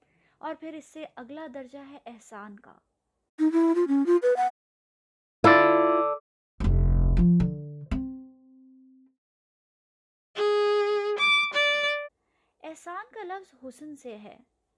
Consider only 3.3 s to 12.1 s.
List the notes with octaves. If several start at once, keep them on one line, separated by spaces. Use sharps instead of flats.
D#4
E4
F4
C#4
F4
B4
F#5
E4 F4 A4 D5
F1 D2
F3 F4
D3
C4
G#4
D6
D5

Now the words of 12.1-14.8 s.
احسان کا لفظ حسن سے ہے۔